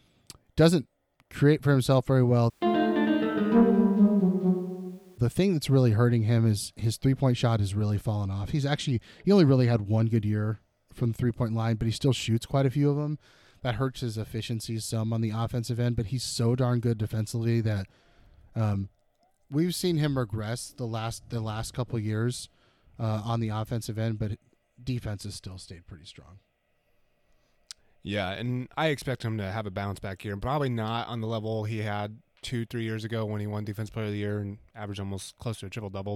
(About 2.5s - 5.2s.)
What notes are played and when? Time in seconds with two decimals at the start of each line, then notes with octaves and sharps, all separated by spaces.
2.62 A3 F4
2.74 D#4
2.96 D4
3.07 D#4
3.22 A3
3.37 G#3
3.52 G3 A#3
3.74 A3
3.97 G#3
4.19 F#3
4.41 F#3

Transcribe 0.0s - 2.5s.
doesn't create for himself very well.